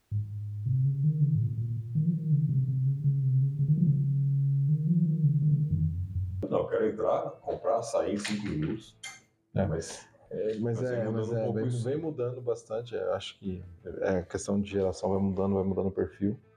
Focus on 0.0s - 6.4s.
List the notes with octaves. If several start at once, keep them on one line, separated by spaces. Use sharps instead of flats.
G#2
C3
C#3
D#3
C#3
G#2
A#2
A#2
D#3
F3
D#3
C#3
C3
C3
C#3
C#3
C3
C#3
C#3
D#3
F3
C#3
D#3
F3
D#3
C#3
D#3
C#3
D#3
F#2
F2
F#2
F#2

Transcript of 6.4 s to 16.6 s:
Eu não, eu quero entrar, comprar, sair em cinco minutos. É. Mas É, mas é, mudando mas um é, pouco vem, isso. vem mudando bastante. Eu acho que é, a questão de geração vai mudando, vai mudando o perfil.